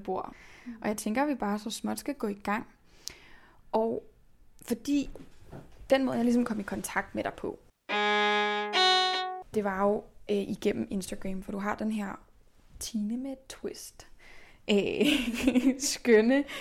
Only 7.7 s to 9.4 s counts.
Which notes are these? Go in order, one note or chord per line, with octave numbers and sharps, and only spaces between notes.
G#3
F#4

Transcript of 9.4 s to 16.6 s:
det var jo øh, igennem Instagram, for du har den her Tine med twist. Øh, skønne